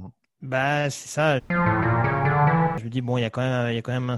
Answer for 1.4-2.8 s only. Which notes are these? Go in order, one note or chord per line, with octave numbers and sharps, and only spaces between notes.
F3
A2
A#2
C#3
D3
E3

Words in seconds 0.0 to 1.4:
hein. Bah, c'est ça.